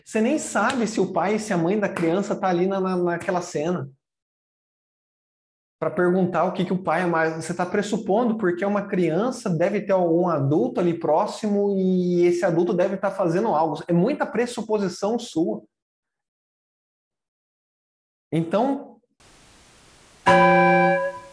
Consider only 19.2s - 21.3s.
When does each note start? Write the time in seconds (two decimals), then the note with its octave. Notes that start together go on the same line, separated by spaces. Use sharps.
20.27 F3 C#5 G5 B5